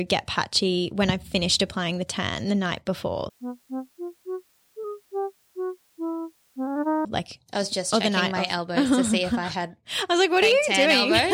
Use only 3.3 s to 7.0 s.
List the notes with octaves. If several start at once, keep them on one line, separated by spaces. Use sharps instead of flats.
B3
C4
F4
F#4
A4
G#4
G4
F#4
E4
C4
C#4
D4
D#4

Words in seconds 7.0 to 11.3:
Like I was just checking my of. elbows to see if I had. I was like, what are you doing? elbows?